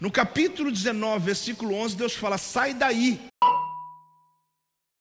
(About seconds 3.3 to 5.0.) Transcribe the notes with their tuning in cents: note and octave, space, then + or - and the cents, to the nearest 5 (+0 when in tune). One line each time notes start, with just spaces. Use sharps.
B5 -10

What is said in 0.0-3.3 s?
No capítulo 19, versículo 11, Deus fala: sai daí.